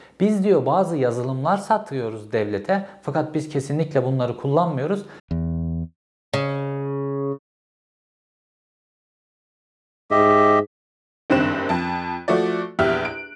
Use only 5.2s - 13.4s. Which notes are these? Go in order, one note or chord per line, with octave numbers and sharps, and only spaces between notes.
E2
C#3
G#2 G4 D#5 E5
F#1 G2 D#3 C4 F#6 E7
F2 A5
F3 A3 F#4 D5
A#1 E2 G4 E5 F6 F#6
D7